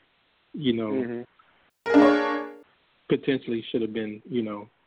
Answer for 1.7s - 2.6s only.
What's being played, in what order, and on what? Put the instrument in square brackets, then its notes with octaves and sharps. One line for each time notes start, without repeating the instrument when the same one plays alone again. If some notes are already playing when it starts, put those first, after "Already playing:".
[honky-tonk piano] A#4
G#4
D4
A#3
C#5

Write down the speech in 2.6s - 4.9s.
potentially should have been, you know,